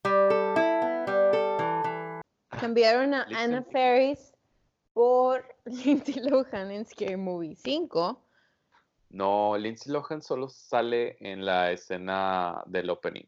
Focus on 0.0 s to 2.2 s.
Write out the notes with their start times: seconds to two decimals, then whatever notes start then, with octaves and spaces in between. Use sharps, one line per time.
0.05 G3
0.30 A4
0.56 E4
0.82 B3
1.07 G3
1.33 A4
1.59 E3
1.84 E3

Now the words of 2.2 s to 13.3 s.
cambiaron a Anna. Ferris por Lindsay Lohan en Scary Movie 5. no, Lindsay Lohan solo sale en la escena del opening.